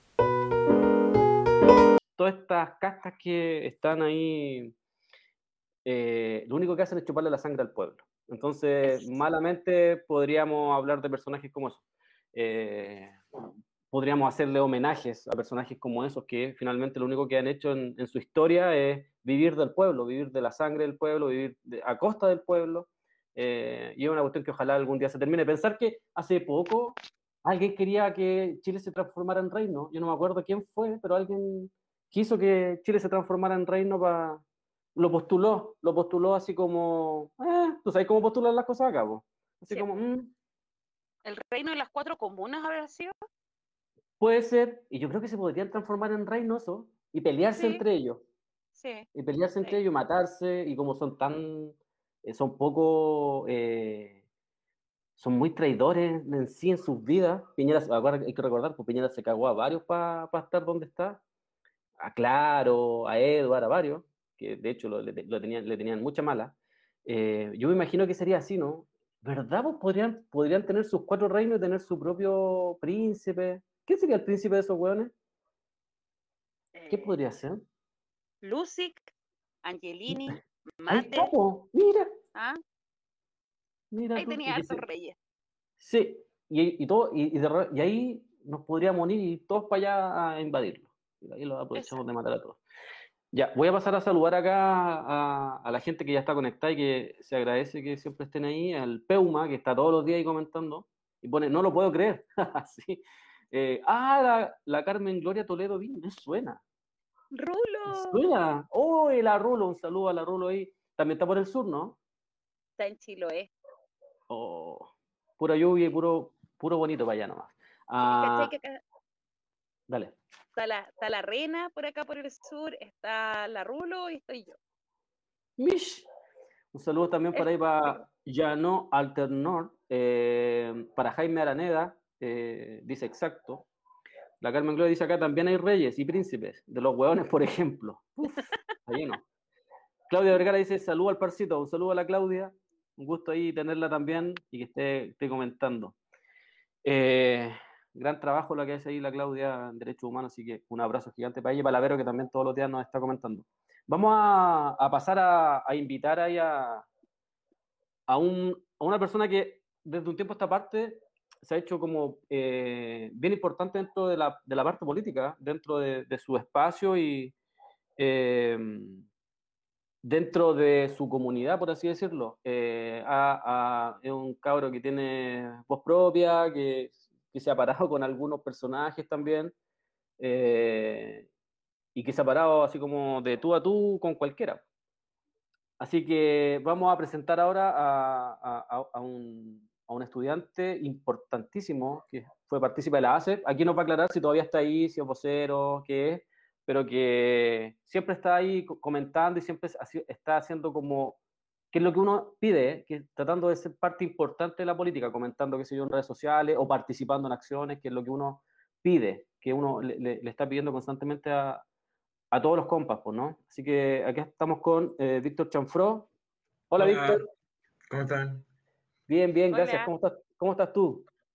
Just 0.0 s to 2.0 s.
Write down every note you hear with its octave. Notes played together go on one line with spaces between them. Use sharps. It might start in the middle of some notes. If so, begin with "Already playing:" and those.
B2 B4
A#4
G#3 B3 D4
A#4
B2 G#4
A#4
G#3 B3 D4
B4
A#4